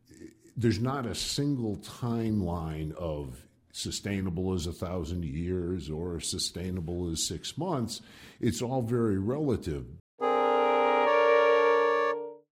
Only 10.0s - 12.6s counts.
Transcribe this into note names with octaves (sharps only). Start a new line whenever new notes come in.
D3 C4 D4 G#4 A#4
C#5 D5